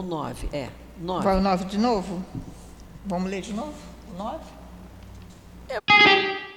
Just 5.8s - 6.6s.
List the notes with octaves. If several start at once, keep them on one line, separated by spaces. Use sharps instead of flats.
G#4
G#4
G4